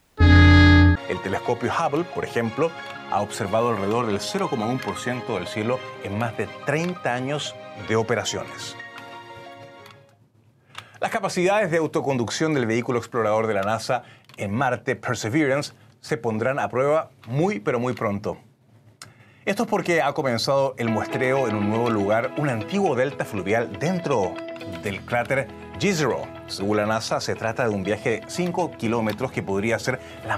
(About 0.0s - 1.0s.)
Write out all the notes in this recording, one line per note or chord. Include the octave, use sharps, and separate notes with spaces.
F#1 F2 D4 G#4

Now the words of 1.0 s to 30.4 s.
El telescopio Hubble, por ejemplo, ha observado alrededor del 0,1% del cielo en más de 30 años de operaciones. Las capacidades de autoconducción del vehículo explorador de la NASA en Marte, Perseverance, se pondrán a prueba muy pero muy pronto. Esto es porque ha comenzado el muestreo en un nuevo lugar, un antiguo delta fluvial dentro del cráter Jezero. Según la NASA, se trata de un viaje de 5 kilómetros que podría ser la